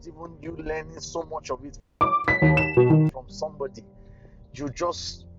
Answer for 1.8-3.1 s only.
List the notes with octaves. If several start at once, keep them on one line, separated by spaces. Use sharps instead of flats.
D6
B6
D#2
E7
B2
D#3